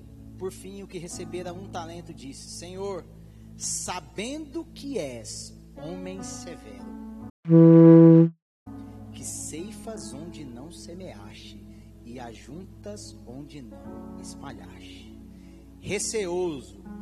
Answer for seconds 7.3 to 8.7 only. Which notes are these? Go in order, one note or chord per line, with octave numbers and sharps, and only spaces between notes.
E3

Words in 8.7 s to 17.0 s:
que ceifas onde não semeaste e ajuntas onde não espalhaste. Receoso,